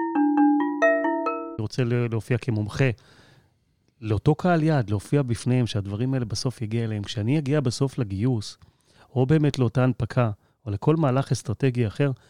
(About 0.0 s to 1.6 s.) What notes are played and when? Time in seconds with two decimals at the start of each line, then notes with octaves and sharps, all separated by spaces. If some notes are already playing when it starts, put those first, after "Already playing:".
Already playing: E4
0.15 D4
0.38 D4
0.60 F4
0.82 A#4 E5
1.04 E4
1.26 A#4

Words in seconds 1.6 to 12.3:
רוצה להופיע כמומחה. לאותו קהל יעד, להופיע בפניהם, שהדברים האלה בסוף יגיע אליהם. כשאני אגיע בסוף לגיוס, או באמת לאותה הנפקה, או לכל מהלך אסטרטגי אחר,